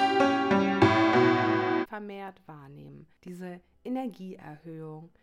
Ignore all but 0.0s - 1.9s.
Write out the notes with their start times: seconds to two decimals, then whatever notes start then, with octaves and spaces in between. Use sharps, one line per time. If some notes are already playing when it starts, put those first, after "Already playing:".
Already playing: A2 C#4 G4
0.20 C#4
0.51 G3
0.82 A2
1.13 B2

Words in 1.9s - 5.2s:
vermehrt wahrnehmen. Diese Energieerhöhung.